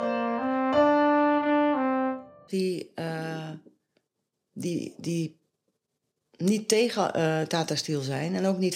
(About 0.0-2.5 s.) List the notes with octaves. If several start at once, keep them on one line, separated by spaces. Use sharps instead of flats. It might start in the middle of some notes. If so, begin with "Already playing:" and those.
Already playing: A#3 C5 D5
C4
D4 D5
D4
C4